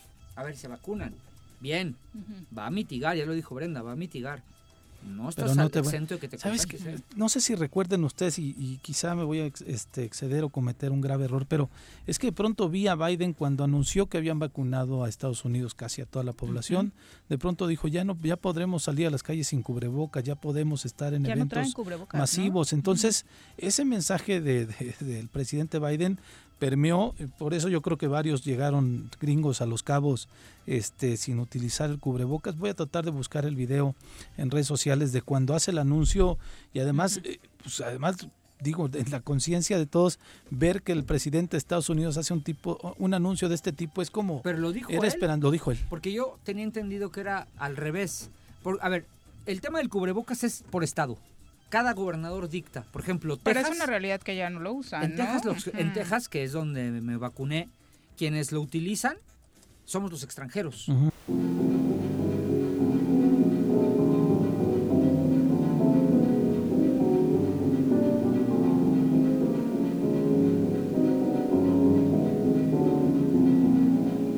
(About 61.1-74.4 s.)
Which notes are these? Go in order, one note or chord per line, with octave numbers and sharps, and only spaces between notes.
C2 C3 F3 A3
D2 C3 E3 G3
G2 D3 G3
G2 E3 G#3
C#2 C#3 F#3
C2 C3 F3 A3
F2 C#3 F#3 B3
A#2 F3 G#3
B2 G#3 C#4 E4 A4
D#2 C#3 F3
A2 E3 G3
F#2 D3 F#3 B3 D#4
F#2 D#3 G3 C4 E4
C3 F3 A#3 C#4
D#2 D3 F3
C#3 F3 A3 C4 E4
E2 B2 G#3 B3 D#4
F#2 C#3 F3 A#3 D#4
E3 G3 C4 D#4
D#2 C#3 F#3 A#3
G2 D3 G3
F2 C#3 E3
A#2 G3 A#3 D4 G4
C2 B2 G3
D2 C3 F3 A3
C2 C3 D#3 G3
E3 G#3 C4 E4 G#4
C#3 E3 G3 A#3
C#3 F3 A3 C#4
D#2 C#3 F3 G#3 C#4
G#2 F3 A#3 C#4 F#4
D3 G3 B3
E3 G3 C4 D#4 F#4
C#3 F#3 B3 D4 F#4
F#2 C#3 F3 G#3 C#4
G2 D#3 G3
B2 G#3 B3 E4
F2 C3 D#3 G#3
D3 G3 A#3 C#4 F#4
E2 C#3 F3 G#3
C2 C3 F3
C2 A#2 F3 A#3
E3 G#3 C#4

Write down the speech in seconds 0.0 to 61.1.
a ver, se vacunan. Bien, va a mitigar, ya lo dijo Brenda, va a mitigar no estás no te exento que te ¿sabes ¿eh? No sé si recuerden ustedes y, quizá me voy a este, exceder o cometer un grave error, pero es que de pronto vi a Biden cuando anunció que habían vacunado a Estados Unidos casi a toda la población, de pronto dijo ya no ya podremos salir a las calles sin cubrebocas, ya podemos estar en eventos masivos. Entonces ese mensaje de, del presidente Biden permeó, por eso yo creo que varios llegaron gringos a los cabos este sin utilizar el cubrebocas. Voy a tratar de buscar el video en redes sociales de cuando hace el anuncio y además eh, pues además digo en la conciencia de todos ver que el presidente de Estados Unidos hace un tipo un anuncio de este tipo es como Pero lo dijo era esperando, dijo él. Porque yo tenía entendido que era al revés. Por, a ver, el tema del cubrebocas es por estado cada gobernador dicta. Por ejemplo, Texas. Pero es una realidad que ya no lo usan. En, Texas, en Texas, que es donde me vacuné, quienes lo utilizan somos los extranjeros,